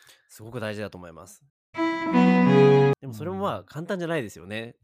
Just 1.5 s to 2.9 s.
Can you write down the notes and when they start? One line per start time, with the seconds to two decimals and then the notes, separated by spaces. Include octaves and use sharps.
1.76 E4
2.10 F#3 B3
2.44 C#3 G#4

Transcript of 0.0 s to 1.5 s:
すごく大事だと思います。